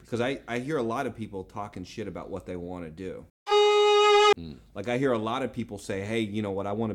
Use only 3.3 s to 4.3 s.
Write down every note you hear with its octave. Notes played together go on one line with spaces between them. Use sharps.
G#4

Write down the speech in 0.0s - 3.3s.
Because I, I hear a lot of people talking shit about what they want to do.